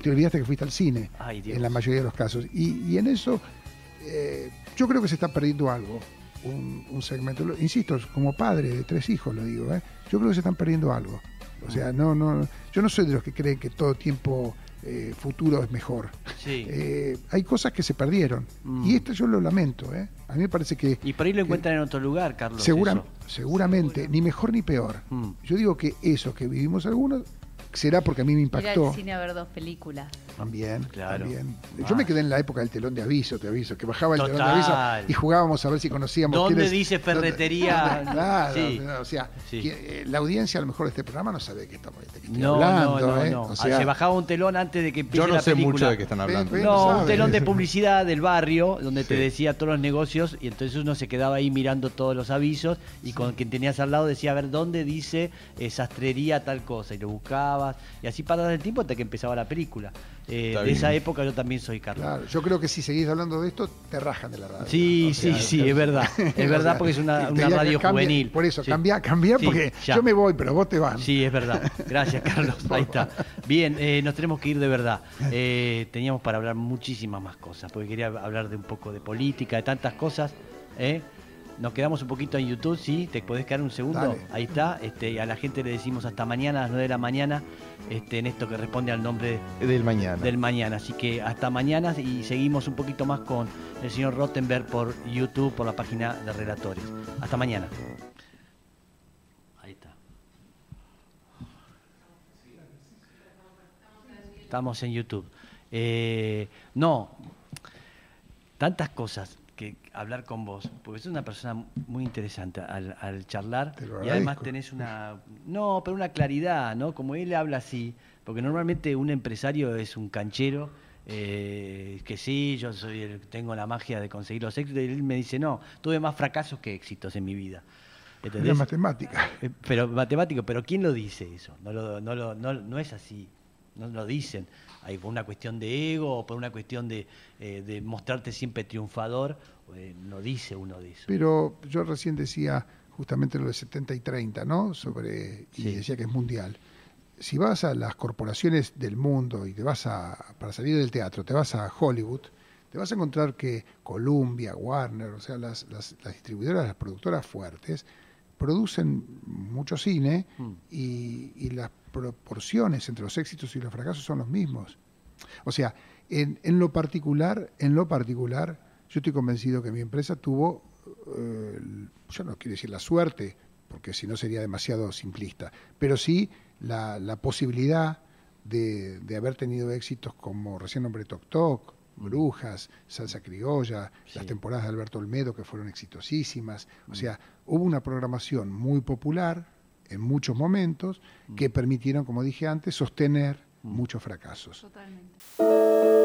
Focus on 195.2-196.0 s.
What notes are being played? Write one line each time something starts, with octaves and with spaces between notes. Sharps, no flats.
A3 E4 A4 E5
D5
E5
D5
A3 E4 A4 D5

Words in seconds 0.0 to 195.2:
te olvidaste que fuiste al cine, Ay, en la mayoría de los casos. Y, y en eso, eh, yo creo que se está perdiendo algo, un, un segmento. Lo- Insisto, como padre de tres hijos lo digo, ¿eh? yo creo que se están perdiendo algo. O sea, no, no, yo no soy de los que creen que todo tiempo eh, futuro es mejor. sí. Eh, hay cosas que se perdieron. Mm. Y esto yo lo lamento. ¿eh? A mí me parece que y por ahí lo encuentran en otro lugar, Carlos. segura- seguramente, ni mejor ni peor. Mm. Yo digo que eso que vivimos algunos será porque a mí me Ir al impactó. cine a ver dos películas. También, Claro. también. Ah. Yo me quedé en la época del telón de aviso, te aviso, que bajaba el telón de aviso y jugábamos a ver si conocíamos ¿Dónde dice dónde- ferretería? claro, Sí. o sea, Sí. que, eh, la audiencia a lo mejor de este programa no sabe de qué estamos de qué estoy No, hablando, no, no, ¿eh? no. O sea, se bajaba un telón antes de que empiece Yo no la sé película. mucho de qué están hablando. Ven, ven. No, un telón de publicidad del barrio donde te decía todos los negocios y entonces uno se quedaba ahí mirando todos los avisos y con quien tenías al lado decía a ver dónde dice eh, sastrería tal cosa y lo y así pasaba el tiempo hasta que empezaba la película. Eh, de bien. esa época yo también soy Carlos. claro, yo creo que si seguís hablando de esto, te rajan de la radio. Sí, O sea, sí, sí, es verdad. Es verdad porque es una, radio cambia- juvenil. Por eso, Sí. cambia, cambia porque yo me voy, pero vos te vas. Sí, es verdad. Gracias, Carlos. Ahí está. Bien, eh, nos tenemos que ir de verdad. Eh, teníamos para hablar muchísimas más cosas, porque quería hablar de un poco de política, de tantas cosas. ¿eh? Nos quedamos un poquito en YouTube, ¿sí? ¿Te podés quedar un segundo? Dale. Ahí está. Este, a la gente le decimos hasta mañana a las 9 de la mañana, este, en esto que responde al nombre Del mañana. del mañana. Así que hasta mañana y seguimos un poquito más con el señor Rottenberg por YouTube, por la página de Relatores. Hasta mañana. Ahí está. Estamos en YouTube. Eh, no, tantas cosas que hablar con vos, porque sos una persona muy interesante al, al charlar y además tenés una, no, pero una claridad, ¿no? Como él habla así, porque normalmente un empresario es un canchero, eh, que sí, yo soy el- tengo la magia de conseguir los éxitos, y él me dice, no, tuve más fracasos que éxitos en mi vida. ¿Entendés? matemática. Eh, Pero matemático, pero ¿quién lo dice eso? No, lo, no, lo- no, no es así, no lo dicen. Ahí por una cuestión de ego o por una cuestión de, eh, de mostrarte siempre triunfador, eh, no dice uno de eso. Pero yo recién decía justamente lo de 70 y 30, ¿no? Sobre, y Sí. decía que es mundial. Si vas a las corporaciones del mundo y te vas a, para salir del teatro, te vas a Hollywood, te vas a encontrar que Columbia, Warner, o sea, las, las, las distribuidoras, las productoras fuertes, producen mucho cine Mm. y, y las proporciones entre los éxitos y los fracasos son los mismos. O sea, en, en lo particular, en lo particular, yo estoy convencido que mi empresa tuvo, eh, yo no quiero decir la suerte, porque si no sería demasiado simplista, pero sí la, la posibilidad de, de haber tenido éxitos como recién nombré Toc Toc, Brujas, Salsa Criolla, Sí. las temporadas de Alberto Olmedo que fueron exitosísimas. O sea, hubo una programación muy popular en muchos momentos que permitieron, como dije antes, sostener muchos fracasos Totalmente.